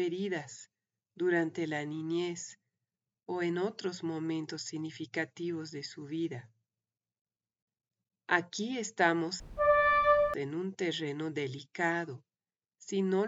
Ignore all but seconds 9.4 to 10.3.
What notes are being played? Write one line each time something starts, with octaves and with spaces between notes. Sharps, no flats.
D5